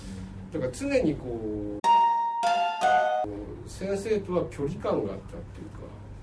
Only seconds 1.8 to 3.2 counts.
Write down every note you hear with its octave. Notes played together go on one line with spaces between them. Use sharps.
A#5
F5 A5
D#5 F#5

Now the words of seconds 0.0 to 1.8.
だから常にこ